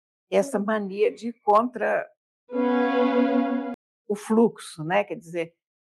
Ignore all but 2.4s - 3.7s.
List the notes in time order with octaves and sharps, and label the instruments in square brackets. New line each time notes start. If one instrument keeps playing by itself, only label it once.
[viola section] B3 C#4 B4 F5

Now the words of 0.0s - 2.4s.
Essa mania de ir contra